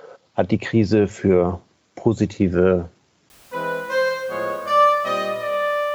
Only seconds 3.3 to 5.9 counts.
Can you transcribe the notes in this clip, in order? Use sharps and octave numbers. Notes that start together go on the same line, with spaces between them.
E3 G#3 C4 B4
C5
A2 F3 G#3 B3 C#5
D5
A#2 G3 C4 D#5
D5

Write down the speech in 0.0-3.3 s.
hat die Krise für positive